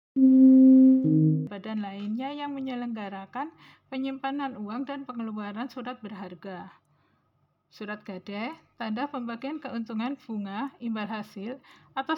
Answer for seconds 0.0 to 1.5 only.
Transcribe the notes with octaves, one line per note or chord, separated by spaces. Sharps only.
C4
D#3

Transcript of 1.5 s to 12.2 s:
badan lainnya yang menyelenggarakan penyimpanan uang dan pengeluaran surat berharga. Surat gadai, tanda pembagian keuntungan bunga, imbal hasil, atau